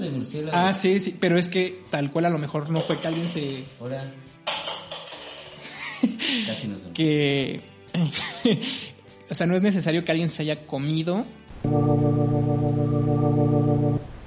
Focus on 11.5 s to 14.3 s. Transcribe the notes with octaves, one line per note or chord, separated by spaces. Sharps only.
A#2 D3